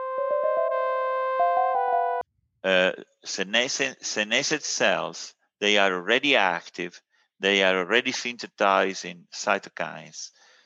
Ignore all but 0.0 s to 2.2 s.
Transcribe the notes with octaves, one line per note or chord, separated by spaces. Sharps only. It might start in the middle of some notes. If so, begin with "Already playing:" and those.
Already playing: C5
C#5
D5
D#5
E5
C5
F5
F#5
B4 G5
F#5
F5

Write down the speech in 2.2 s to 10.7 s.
uh, senescent, cells, they are already active, they are already synthesizing cytokines,